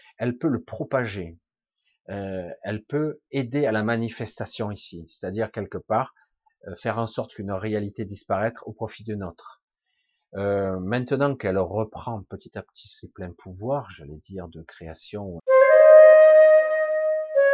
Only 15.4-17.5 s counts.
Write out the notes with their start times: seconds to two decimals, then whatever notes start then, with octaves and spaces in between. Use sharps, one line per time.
15.48 C5
15.61 C#5
15.69 D#5
17.35 C#5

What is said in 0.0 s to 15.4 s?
Elle peut le propager. Euh, elle peut aider à la manifestation ici, c'est-à-dire quelque part euh, faire en sorte qu'une réalité disparaître au profit d'une autre. Euh, maintenant qu'elle reprend petit à petit ses pleins pouvoirs, j'allais dire de création ou